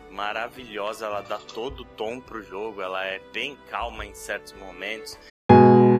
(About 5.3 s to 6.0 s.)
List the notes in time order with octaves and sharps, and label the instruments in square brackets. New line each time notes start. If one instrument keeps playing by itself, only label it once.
[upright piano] B2 G#3 G#5